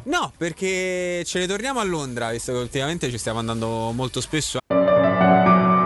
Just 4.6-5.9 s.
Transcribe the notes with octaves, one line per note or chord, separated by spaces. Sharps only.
F#2 D5
D5
F#2
E5
F#2 F#5
F#3 D6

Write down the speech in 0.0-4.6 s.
No, perché ce ne torniamo a Londra, visto che ultimamente ci stiamo andando molto spesso